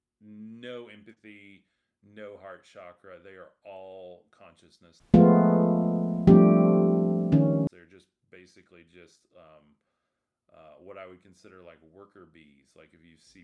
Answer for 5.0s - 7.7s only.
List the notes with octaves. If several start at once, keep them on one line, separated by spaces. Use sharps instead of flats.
F3 G#3 A3 B3 F4
F3 G3 A3 C4 D4 G4
D#3 C#4